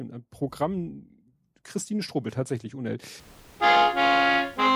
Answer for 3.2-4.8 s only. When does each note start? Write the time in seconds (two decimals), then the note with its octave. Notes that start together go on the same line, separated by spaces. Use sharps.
3.62 F4 G#4
3.95 C#4 F4
4.58 G#3 C4